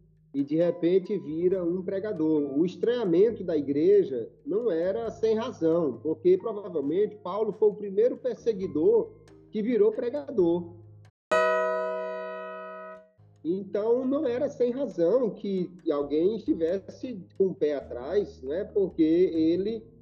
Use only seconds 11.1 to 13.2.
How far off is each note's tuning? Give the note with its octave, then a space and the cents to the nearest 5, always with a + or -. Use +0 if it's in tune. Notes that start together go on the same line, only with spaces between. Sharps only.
F#3 +35 B4 -5 D#5 +30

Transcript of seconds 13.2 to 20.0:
Então não era sem razão que alguém estivesse com o pé atrás, né? porque ele